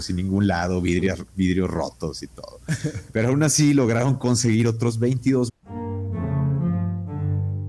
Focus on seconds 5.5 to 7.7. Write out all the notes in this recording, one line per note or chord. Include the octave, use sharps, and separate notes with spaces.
G2 A#3
F2 C#3 A3
G2 F3
G2 D3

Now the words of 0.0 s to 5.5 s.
sin ningún lado, vidrios, vidrios rotos y todo. Pero aún así lograron conseguir otros 22